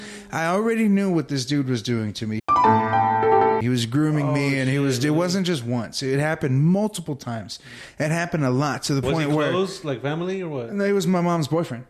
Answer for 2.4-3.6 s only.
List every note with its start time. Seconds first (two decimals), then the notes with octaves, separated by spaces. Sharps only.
2.49 D6
2.56 B5
2.64 A2 A3 A5
2.93 G5
3.23 A4
3.32 G4
3.41 A4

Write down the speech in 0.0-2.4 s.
Mm. I already knew what this dude was doing to me.